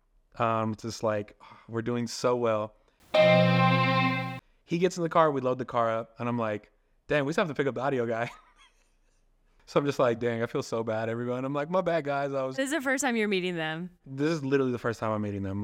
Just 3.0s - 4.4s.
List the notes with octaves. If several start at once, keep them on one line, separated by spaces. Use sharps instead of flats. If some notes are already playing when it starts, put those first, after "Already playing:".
B2 F3 C4 D#5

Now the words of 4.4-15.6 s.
He gets in the car, we load the car up, and I'm like, dang, we still have to pick up the audio guy. so I'm just like, dang, I feel so bad, everyone. I'm like, my bad, guys. I was. this is the first time you're meeting them. This is literally the first time I'm meeting them.